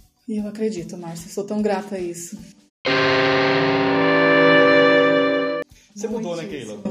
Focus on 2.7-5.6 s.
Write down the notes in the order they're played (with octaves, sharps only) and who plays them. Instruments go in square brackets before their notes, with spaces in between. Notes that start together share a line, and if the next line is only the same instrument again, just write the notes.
[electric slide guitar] C#4 G4 C5
[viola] E3 D5